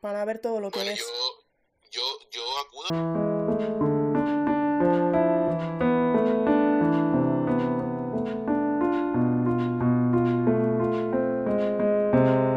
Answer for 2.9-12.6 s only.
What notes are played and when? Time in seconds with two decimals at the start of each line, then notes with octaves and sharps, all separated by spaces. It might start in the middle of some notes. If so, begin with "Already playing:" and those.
Already playing: E3
3.15 G#3
3.48 A3
3.81 D3
4.15 D4
4.47 D4
4.80 F3
5.13 E4
5.47 E3
5.81 B3
6.14 A3
6.47 D4
6.81 E3
7.13 C3
7.47 B3
7.80 B3
8.13 A3
8.48 D4
8.81 F4
9.14 B2
9.46 F4
9.80 B2
10.13 F4
10.47 A3
10.80 F4
11.13 C4
11.46 G#3
11.80 G#3
12.13 C3